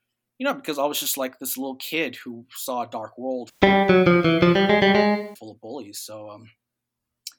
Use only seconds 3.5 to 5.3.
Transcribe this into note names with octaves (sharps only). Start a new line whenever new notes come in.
G3
F#3
F3
E3
F3
G3
G#3
G3
G#3